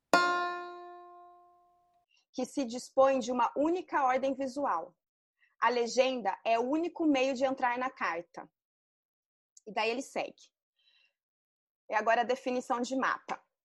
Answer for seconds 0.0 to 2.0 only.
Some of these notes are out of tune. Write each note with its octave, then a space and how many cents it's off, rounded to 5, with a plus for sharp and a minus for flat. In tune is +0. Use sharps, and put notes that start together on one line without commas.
F4 +15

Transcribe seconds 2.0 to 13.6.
que se dispõe de uma única ordem visual. A legenda é o único meio de entrar na carta. E daí ele segue. É agora a definição de mapa